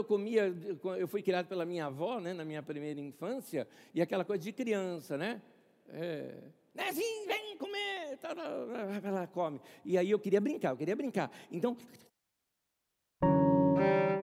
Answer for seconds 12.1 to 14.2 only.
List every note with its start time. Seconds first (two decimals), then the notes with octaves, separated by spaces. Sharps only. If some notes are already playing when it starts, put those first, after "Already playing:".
13.22 F#2 D3 E3 C#5 A#5
13.77 G3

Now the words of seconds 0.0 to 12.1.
eu comia, eu fui criado pela minha avó, né, na minha primeira infância, e aquela coisa de criança, né? É, Nezinho, vem comer. Vai lá, come. E aí eu queria brincar, eu queria brincar. Então,